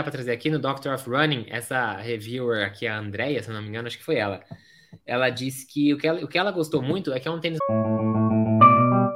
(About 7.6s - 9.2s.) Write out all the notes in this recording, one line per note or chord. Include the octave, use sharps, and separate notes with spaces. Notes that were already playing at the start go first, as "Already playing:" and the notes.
Already playing: C#5
A2
A2
A2
A2
A2
A2
B2 D5
B2
G3